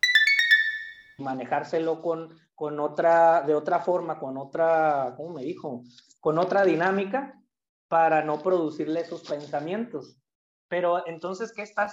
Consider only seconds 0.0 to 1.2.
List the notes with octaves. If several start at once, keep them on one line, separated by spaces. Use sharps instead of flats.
B6
A6
C#7
A#6
A6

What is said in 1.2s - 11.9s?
manejárselo con, con otra, de otra forma, con otra, ¿cómo me dijo? Con otra dinámica para no producirle esos pensamientos. Pero entonces, ¿qué estás